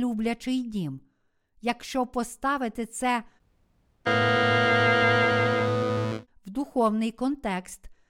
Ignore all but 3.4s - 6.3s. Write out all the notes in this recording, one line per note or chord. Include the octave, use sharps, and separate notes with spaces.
A2 A#3 B3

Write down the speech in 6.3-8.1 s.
в духовний контекст,